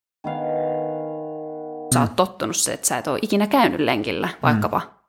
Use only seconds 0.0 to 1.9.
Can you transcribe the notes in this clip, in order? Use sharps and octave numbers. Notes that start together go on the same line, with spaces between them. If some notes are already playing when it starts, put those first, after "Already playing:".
D#3 B3 F5 G#5